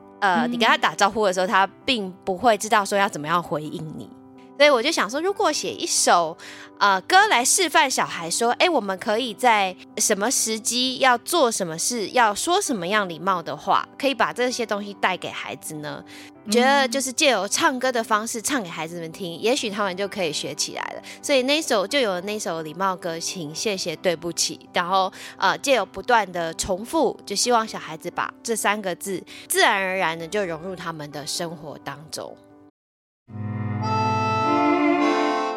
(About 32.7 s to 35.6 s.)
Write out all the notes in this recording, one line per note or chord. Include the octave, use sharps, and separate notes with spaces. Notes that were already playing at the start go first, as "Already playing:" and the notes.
G#2 B2
A4 E5
D4 F4
A3 C4